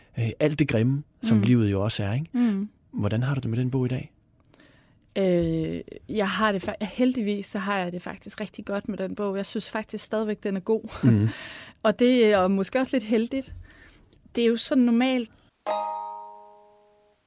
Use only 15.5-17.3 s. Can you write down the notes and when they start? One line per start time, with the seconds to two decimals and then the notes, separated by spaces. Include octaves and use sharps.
15.66 G#3 D#5 A#5